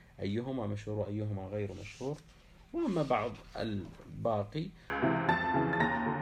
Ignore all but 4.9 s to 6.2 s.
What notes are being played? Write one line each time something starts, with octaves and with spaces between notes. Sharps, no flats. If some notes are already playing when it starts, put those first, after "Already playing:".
Already playing: C#2 G#6
C3 E3
F2 A5 A6
C#3 E3
A6
D#2 A#5 A#6
D3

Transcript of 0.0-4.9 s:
أيهما مشهور وأيهما غير مشهور؟ وأما بعض الباقي